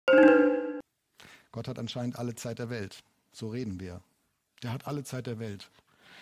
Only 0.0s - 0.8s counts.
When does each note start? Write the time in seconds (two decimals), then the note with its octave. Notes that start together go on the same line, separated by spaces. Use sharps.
0.08 C5
0.13 D4
0.18 D#4
0.23 D4
0.28 B4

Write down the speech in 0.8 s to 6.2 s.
Gott hat anscheinend alle Zeit der Welt. So reden wir. Der hat alle Zeit der Welt.